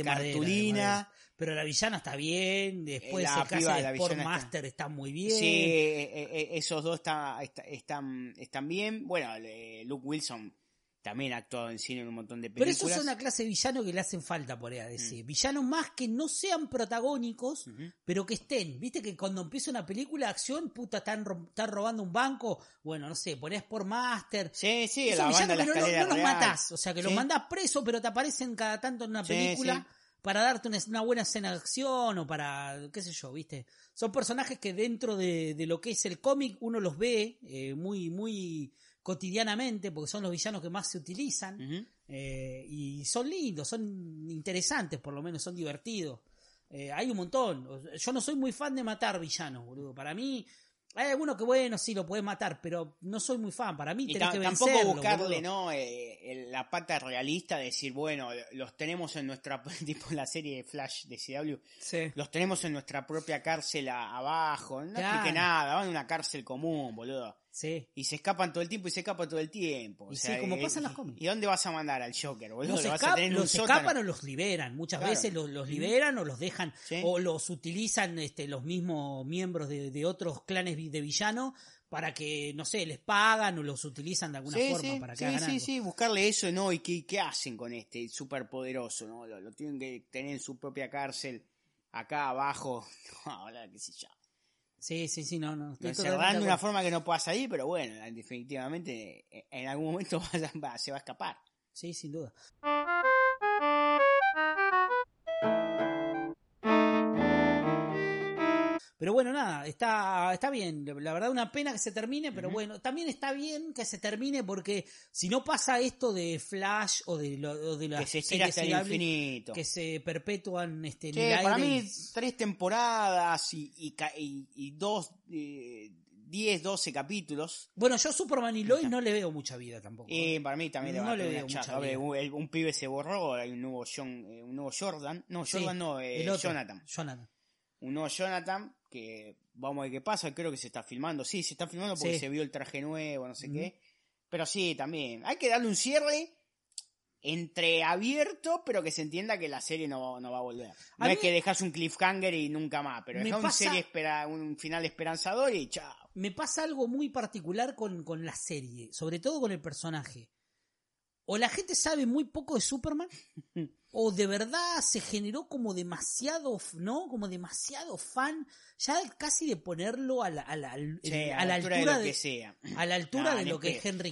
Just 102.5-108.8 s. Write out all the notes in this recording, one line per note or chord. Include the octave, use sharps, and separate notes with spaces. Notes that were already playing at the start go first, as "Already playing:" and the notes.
D4
F4
C5
G#4
D4
C#5
G5
D#4
G4
F#4
B4
E5
E3 A3 D#4
D3 E3 C5
G5
A3 D#4
E2 D4
D#3 E4
G4
D#4 E4